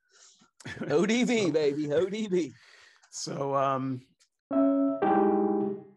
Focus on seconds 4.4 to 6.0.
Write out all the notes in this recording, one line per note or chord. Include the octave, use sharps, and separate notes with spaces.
C#4 E5
G3 G#3 D#4 E4 G4 G#4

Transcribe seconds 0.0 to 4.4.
ODB, So- baby. ODB. So, um,